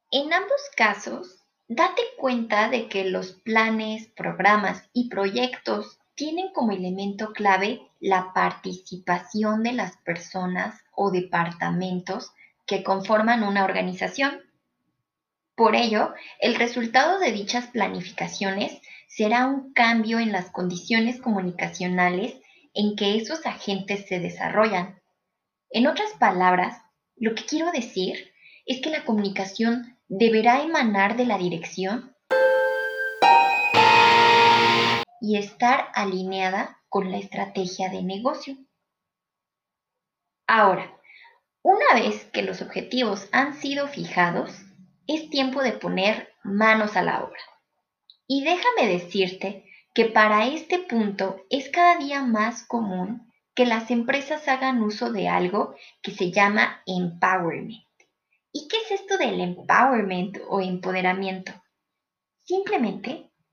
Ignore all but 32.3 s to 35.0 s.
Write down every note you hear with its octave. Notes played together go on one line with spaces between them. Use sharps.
A4 C5 G6
G5 G#5 A#5 D#7
A#2 G#3 A4 A#4 A5